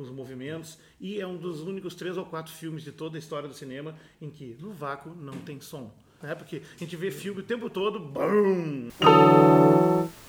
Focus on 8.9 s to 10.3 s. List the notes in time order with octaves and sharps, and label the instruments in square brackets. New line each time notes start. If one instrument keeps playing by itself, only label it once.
[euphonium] D3 [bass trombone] E3 [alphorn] F#3 [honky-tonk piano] A4 D#6 F7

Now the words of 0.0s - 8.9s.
os movimentos, e é um dos únicos três ou quatro filmes de toda a história do cinema em que no vácuo não tem som. Né? Porque a gente vê filme o tempo todo, BUM!